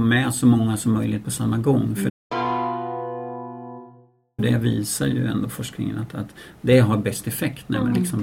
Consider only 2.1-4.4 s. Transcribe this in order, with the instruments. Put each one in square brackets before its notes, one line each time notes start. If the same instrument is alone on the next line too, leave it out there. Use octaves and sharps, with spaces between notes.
[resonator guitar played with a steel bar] B2 B3 F4